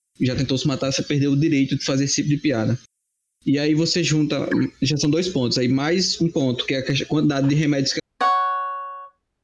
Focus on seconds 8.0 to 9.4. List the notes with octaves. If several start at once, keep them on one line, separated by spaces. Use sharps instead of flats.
C#5 F#5